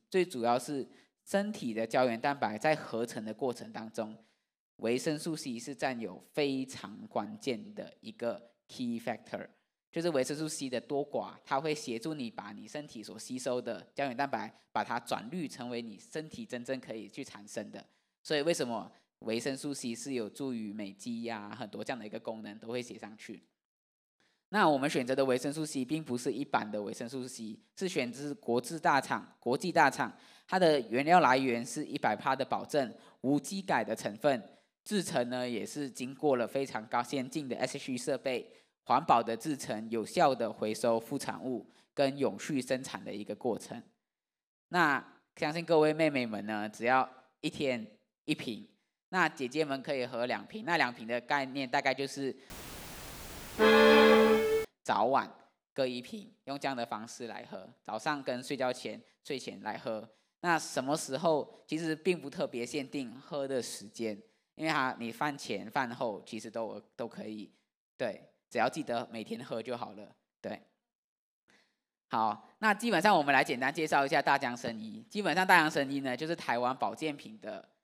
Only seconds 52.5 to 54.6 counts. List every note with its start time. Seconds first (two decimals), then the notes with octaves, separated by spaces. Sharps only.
53.60 A3 D4 C5 G#5
54.26 A4